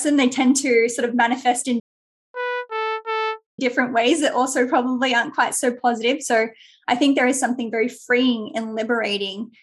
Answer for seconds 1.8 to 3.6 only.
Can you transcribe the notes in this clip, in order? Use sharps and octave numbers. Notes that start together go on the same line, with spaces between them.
B4
A4
A4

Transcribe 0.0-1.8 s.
them, they tend to sort of manifest in